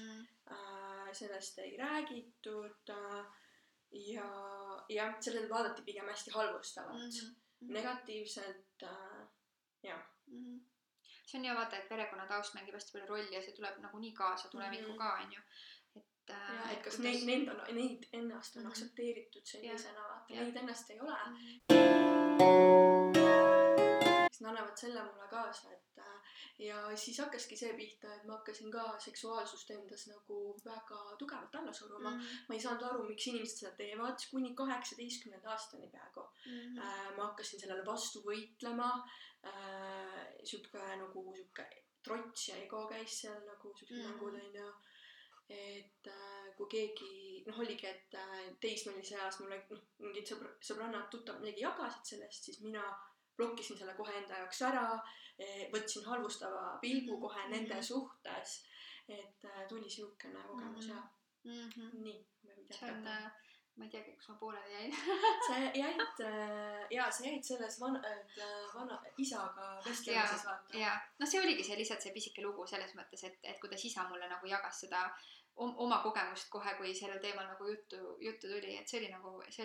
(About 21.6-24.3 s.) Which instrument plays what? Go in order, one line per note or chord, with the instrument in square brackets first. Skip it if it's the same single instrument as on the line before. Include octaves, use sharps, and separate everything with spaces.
[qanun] F3 D4 E4
F#3
E4 C#5 D#5
G#4
F4 F5